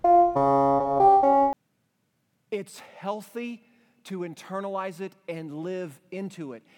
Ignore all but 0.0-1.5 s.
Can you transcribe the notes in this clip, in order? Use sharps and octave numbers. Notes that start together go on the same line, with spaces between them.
F4
C#3
C#3
G4
C#4